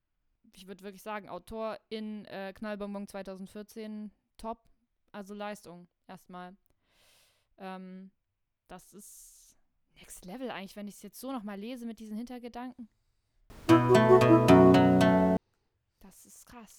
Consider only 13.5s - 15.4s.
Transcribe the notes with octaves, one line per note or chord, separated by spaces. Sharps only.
B2 E4
F#4
A3
F#4
B2
E4
F#2 F#4
F#3
A3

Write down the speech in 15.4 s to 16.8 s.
Das ist krass.